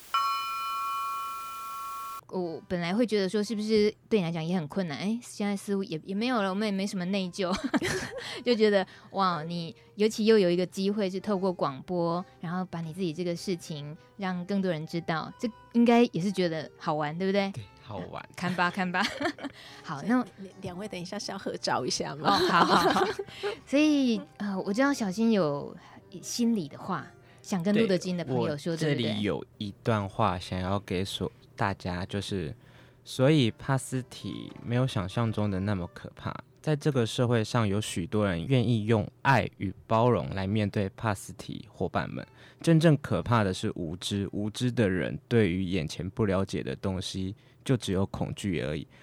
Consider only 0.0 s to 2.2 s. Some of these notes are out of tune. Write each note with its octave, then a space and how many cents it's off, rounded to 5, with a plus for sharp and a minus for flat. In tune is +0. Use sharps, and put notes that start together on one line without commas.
C#6 +0 E6 +35